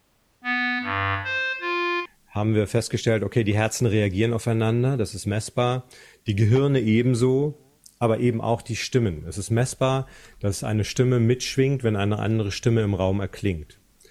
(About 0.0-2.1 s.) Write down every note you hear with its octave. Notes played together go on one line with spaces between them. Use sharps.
B3
G2
C5
F4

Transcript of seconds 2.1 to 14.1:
haben wir festgestellt, okay, die Herzen reagieren aufeinander, das ist messbar. Die Gehirne ebenso, aber eben auch die Stimmen. Es ist messbar, dass eine Stimme mitschwingt, wenn eine andere Stimme im Raum erklingt.